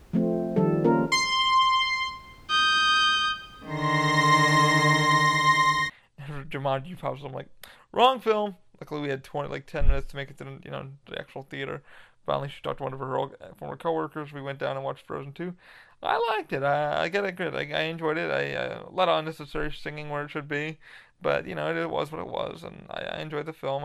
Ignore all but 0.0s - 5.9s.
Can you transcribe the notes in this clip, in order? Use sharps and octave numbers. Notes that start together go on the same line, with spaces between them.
F3 A3 C4
D#3 F3 G3 A4
A#3 C#4 F4 A#4
C6
D#6 G6
D3 D#3 C6 A#6